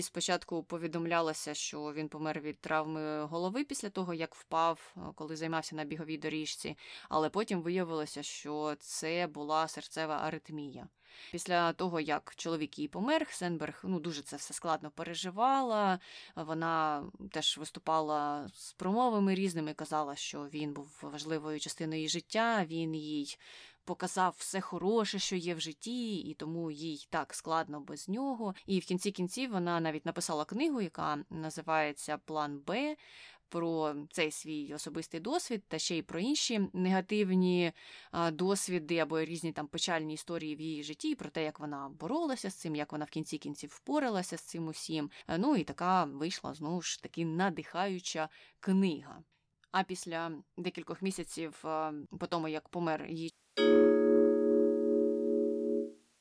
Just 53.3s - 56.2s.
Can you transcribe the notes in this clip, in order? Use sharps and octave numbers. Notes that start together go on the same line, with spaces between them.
A#3 D#4 F4 G#4 C#5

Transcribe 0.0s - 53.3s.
спочатку повідомлялося, що він помер від травми голови після того, як впав, е, коли займався на біговій доріжці. Але потім виявилося, що це була серцева аритмія. Після того, як чоловік її помер, Сенберг ну, дуже це все складно переживала. Вона теж виступала з промовами різними, казала, що він був важливою частиною її життя, він їй показав все хороше, що є в житті, і тому їй так складно без нього. І в кінці кінців вона навіть написала книгу, яка називається План Б про цей свій особистий досвід, та ще й про інші негативні досвіди або різні там печальні історії в її житті, про те, як вона боролася з цим, як вона в кінці кінців впоралася з цим усім. Ну і така вийшла знову ж таки надихаюча книга. А після декількох місяців е, по тому, як помер її